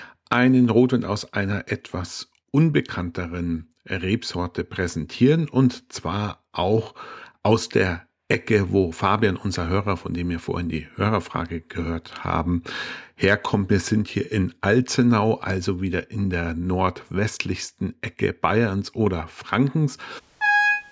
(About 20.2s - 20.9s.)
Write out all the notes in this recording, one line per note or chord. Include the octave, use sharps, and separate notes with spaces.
G#5